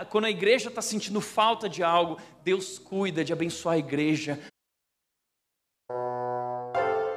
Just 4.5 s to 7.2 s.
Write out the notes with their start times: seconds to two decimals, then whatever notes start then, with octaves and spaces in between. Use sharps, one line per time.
5.90 B2
6.75 G4 A4 C5 F5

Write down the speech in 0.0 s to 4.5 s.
quando a igreja está sentindo falta de algo, Deus cuida de abençoar a igreja